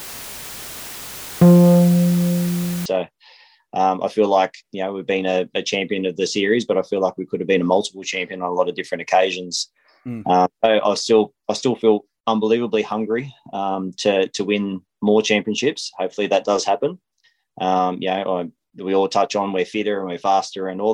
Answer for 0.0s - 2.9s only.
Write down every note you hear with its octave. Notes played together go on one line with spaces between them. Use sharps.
F3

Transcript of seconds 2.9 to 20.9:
So um, I feel like you know we've been a, a, champion of the series, but I feel like we could have been a multiple champion on a lot of different occasions. Mm. Uh, I, I still I still feel unbelievably hungry um, to to win more championships. Hopefully that does happen. Um, you know, I, we all touch on we're fitter and we're faster and all